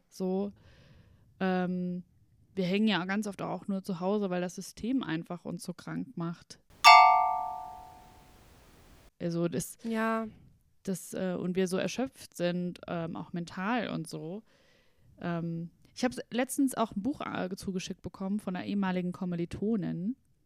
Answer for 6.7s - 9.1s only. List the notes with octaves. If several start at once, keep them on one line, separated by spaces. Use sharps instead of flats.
F5 F#5 A5 A#5 D6